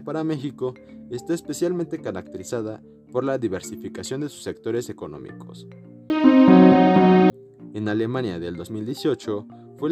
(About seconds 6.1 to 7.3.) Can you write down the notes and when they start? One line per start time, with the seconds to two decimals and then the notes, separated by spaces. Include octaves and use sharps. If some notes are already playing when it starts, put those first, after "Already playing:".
Already playing: D#4
6.24 C4 D#4
6.48 F#3
6.72 F#3
6.96 F#3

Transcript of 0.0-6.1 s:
para México está especialmente caracterizada por la diversificación de sus sectores económicos.